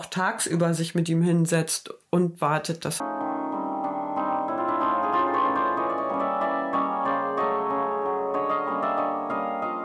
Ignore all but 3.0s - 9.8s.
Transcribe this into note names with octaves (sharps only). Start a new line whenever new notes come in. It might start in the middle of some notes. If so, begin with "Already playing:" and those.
Already playing: F3 A3 C#4 D#4
D#3
G3 C4
D#3 D4
G3 C4 D#4
A2 E4
F4
D4 E4
F3 A3 C#4 D#4 F4
G#4
A2 F4 G4
C5
B4 C#5
F3 A3 C#4
C5 D5
E3 C#5 D#5
D5
C#5 D#5
G3 A#3 C#4
D5 E5
E3 D5 E5
G3 A#3 C#4 C#5 D#5
C#3 C5 D5
F#3 A3 C#5 D#5
C#3
F#3 A3
D3 C#5 D#5
D#5 F5
G3 A#3 C#4
D5 E5
D3 C#5 D#5
G3 A#3 C#4 D#5 F5
F3 D#5 F5